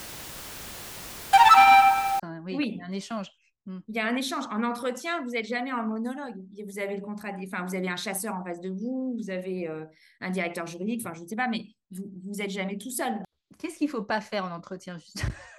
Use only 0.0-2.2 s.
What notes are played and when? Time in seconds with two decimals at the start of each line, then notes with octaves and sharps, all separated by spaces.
1.33 G5
1.39 A#5
1.44 A5
1.50 E6
1.56 G5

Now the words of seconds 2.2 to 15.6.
Enfin, oui, il y a un échange. Mm. Il y a un échange. En entretien, vous n'êtes jamais en monologue. Vous avez le contrat, enfin, vous avez un chasseur en face de vous, vous avez euh, un directeur juridique, enfin, je ne sais pas, mais vous n'êtes jamais tout seul. Qu'est-ce qu'il ne faut pas faire en entretien juste?